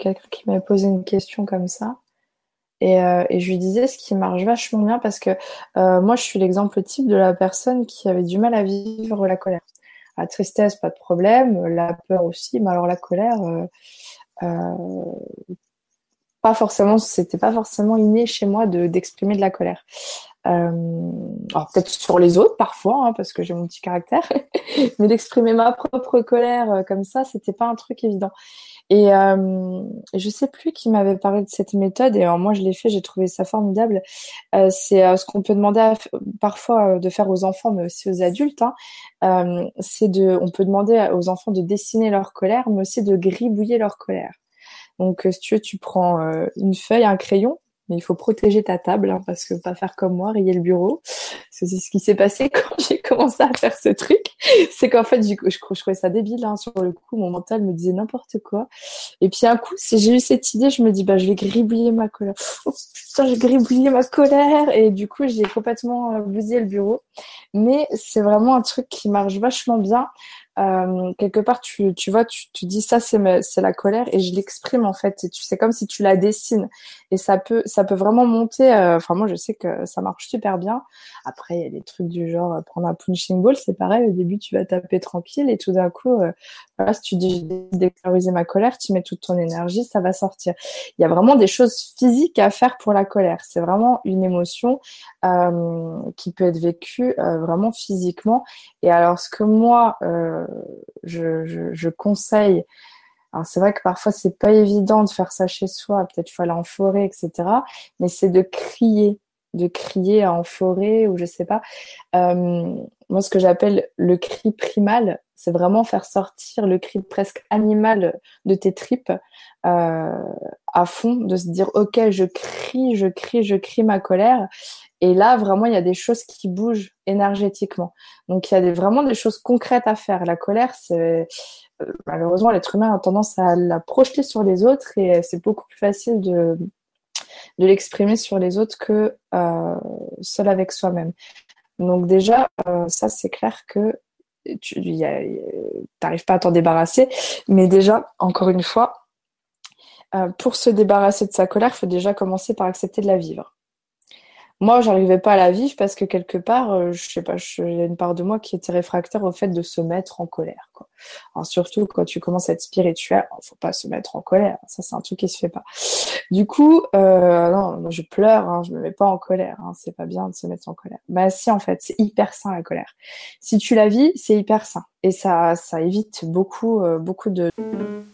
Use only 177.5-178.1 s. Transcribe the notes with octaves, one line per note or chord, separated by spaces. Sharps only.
A3
G3
G#3